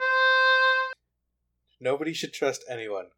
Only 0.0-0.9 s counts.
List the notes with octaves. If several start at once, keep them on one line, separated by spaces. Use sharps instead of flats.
C5